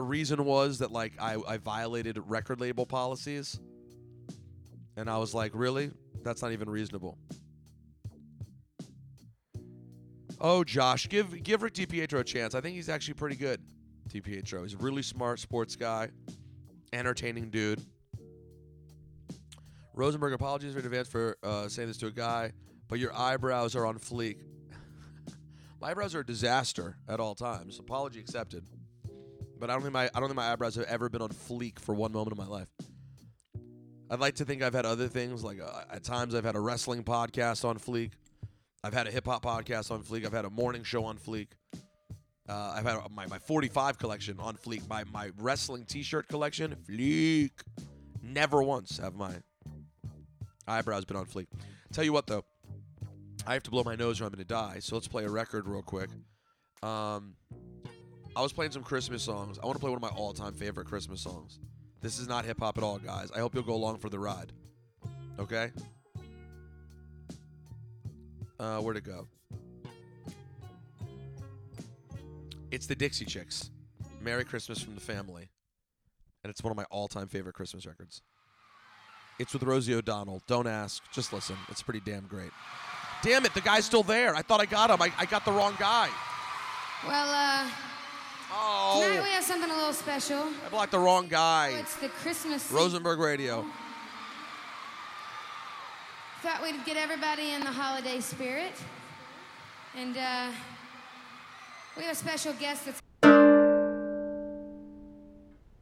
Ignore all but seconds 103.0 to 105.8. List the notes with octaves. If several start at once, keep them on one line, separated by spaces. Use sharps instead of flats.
G#3 D4 A#4 C5 D5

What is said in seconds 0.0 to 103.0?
reason was that like I, I violated record label policies. And I was like, really? That's not even reasonable. Oh, Josh, give give Rick DiPietro a chance. I think he's actually pretty good. DiPietro. He's a really smart sports guy, entertaining dude. Rosenberg, apologies in advance for uh, saying this to a guy, but your eyebrows are on fleek. my eyebrows are a disaster at all times. Apology accepted. But I don't think my I don't think my eyebrows have ever been on fleek for one moment of my life. I'd like to think I've had other things like uh, at times I've had a wrestling podcast on fleek. I've had a hip hop podcast on fleek. I've had a morning show on fleek. Uh, I've had my, my 45 collection on fleek. My my wrestling T-shirt collection fleek. Never once have my eyebrows been on fleek. Tell you what though, I have to blow my nose or I'm to die. So let's play a record real quick. Um, I was playing some Christmas songs. I want to play one of my all-time favorite Christmas songs. This is not hip hop at all, guys. I hope you'll go along for the ride. Okay? Uh, where'd it go? It's the Dixie Chicks. Merry Christmas from the Family. And it's one of my all time favorite Christmas records. It's with Rosie O'Donnell. Don't ask. Just listen. It's pretty damn great. Damn it, the guy's still there. I thought I got him. I, I got the wrong guy. Well, uh, Oh. tonight we have something a little special. I blocked the wrong guy. It's the Christmas. Rosenberg Radio. Thought we'd get everybody in the holiday spirit. And uh, we have a special guest that's